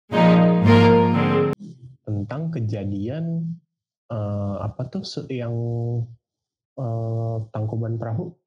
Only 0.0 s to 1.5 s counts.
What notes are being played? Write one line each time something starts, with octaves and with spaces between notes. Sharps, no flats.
A#2 F3 G#3 D#4
G#2 F3 A#3 F4 A#4
D3 G#3 C4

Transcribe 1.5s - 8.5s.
tentang kejadian eh, apa tuh yang eh, tangkuban perahu?